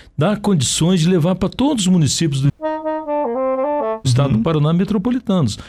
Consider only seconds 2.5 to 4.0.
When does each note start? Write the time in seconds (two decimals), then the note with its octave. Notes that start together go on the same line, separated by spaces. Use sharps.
2.62 D#4
2.84 D#4
3.05 D4
3.25 A#3
3.35 C4
3.56 C4
3.64 D4
3.81 A3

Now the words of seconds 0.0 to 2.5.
dá condições de levar para todos os municípios do uhum.